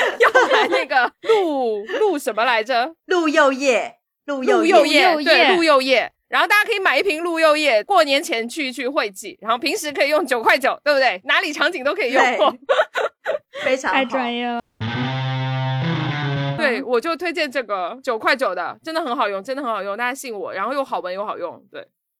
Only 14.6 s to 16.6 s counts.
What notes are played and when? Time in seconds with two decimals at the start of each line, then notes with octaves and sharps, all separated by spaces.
14.81 A2
14.87 A#2
14.95 B2
15.03 C3
15.82 E3
15.94 D#3
16.08 D3
16.23 C#3
16.37 C#3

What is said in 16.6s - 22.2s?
对，我就推荐这个九块九的，真的很好用，真的很好用，大家信我。然后又好闻又好用，对。